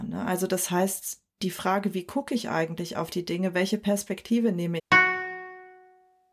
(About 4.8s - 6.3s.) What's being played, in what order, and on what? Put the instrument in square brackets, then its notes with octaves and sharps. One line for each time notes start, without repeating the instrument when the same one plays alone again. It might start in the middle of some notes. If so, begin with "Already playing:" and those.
[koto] F#4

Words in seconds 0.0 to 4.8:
Ne? Also das heißt, die Frage, wie gucke ich eigentlich auf die Dinge, welche Perspektive nehme